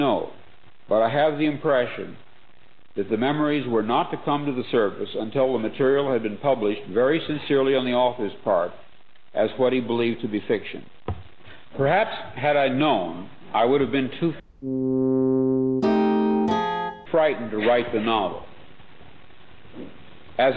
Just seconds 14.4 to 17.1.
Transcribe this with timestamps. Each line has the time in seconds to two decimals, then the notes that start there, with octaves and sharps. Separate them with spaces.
14.63 C3
15.82 A3 C4 D#4 G4
16.48 F3 G#4